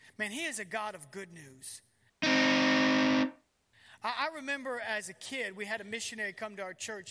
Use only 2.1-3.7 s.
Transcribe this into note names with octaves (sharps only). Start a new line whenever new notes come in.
C4 D#4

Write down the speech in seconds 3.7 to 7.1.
I, I remember as a kid, we had a missionary come to our church.